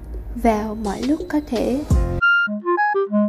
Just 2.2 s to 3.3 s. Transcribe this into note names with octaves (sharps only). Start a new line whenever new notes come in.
F6
G#3
F4
G#5
G4
G#3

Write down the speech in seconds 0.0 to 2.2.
vào mọi lúc có thể.